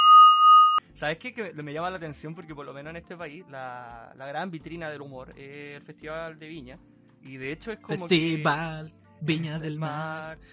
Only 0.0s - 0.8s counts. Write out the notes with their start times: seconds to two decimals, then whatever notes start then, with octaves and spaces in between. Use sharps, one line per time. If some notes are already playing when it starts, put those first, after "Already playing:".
Already playing: D#6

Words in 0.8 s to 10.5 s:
¿Sabes qué? Que me llama la atención porque por lo menos en este país la, la gran vitrina del humor es el Festival de Viña. Y de hecho es como Festival, que... Viña del Mar,